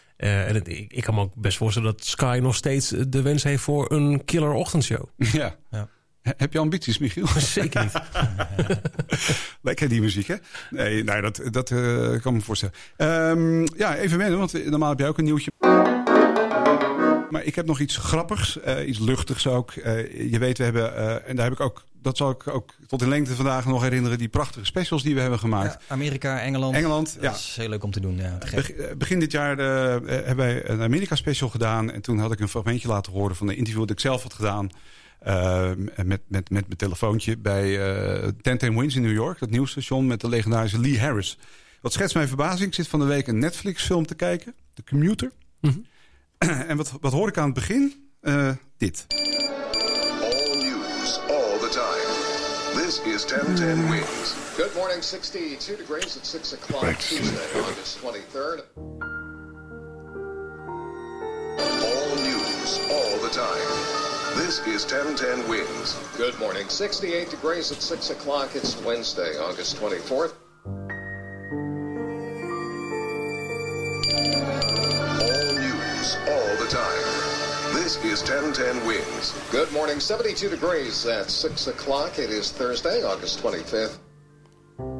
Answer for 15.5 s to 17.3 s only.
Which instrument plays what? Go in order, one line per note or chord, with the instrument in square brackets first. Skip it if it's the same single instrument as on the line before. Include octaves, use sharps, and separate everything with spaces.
[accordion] F#3 A#3 D#4 F#4 [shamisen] C4
[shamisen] B3
[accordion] G3 C4 D#4 F#4 [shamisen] A#3
[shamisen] A3
A#3
A3
[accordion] B2 G#3 C#4 [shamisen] D#3
[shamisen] D3
C#3
[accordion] D#3 F#3 B3 D#4 F#4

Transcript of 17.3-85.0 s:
Maar ik heb nog iets grappigs, eh, iets luchtigs ook. Eh, je weet, we hebben, en daar heb ik ook, dat zal ik ook tot in lengte vandaag nog herinneren, die prachtige specials die we hebben gemaakt. Ja, Amerika, Engeland. Engeland, dat ja. is heel leuk om te doen. Ja, te gek. Beg- Begin dit jaar hebben wij een Amerika special gedaan. En toen had ik een fragmentje laten horen van een interview dat ik zelf had gedaan. Eh, met, met, met mijn telefoontje bij eh 10 Wins in New York. Dat nieuwsstation met de legendarische Lee Harris. Wat schetst mijn verbazing. Ik zit van de week een Netflix film te kijken. The Commuter. en wat, wat hoor ik aan het begin? Eh, dit. All news, all the time. This is 1010 Wins. Good morning, 62 degrees at 6 o'clock. Tuesday, August 23rd. All news, all the time. This is 1010 Wins. Good morning, 68 degrees at 6 o'clock. It's Wednesday, August 24th. All news, all the time. This is 1010 Wins. Good morning, 72 degrees at 6 o'clock. It is Thursday, August 25th.